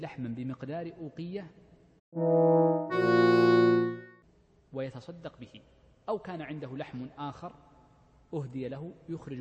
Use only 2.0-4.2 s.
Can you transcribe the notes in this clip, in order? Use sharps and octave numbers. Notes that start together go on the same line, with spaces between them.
E3 D#4
A#2 F3 F#4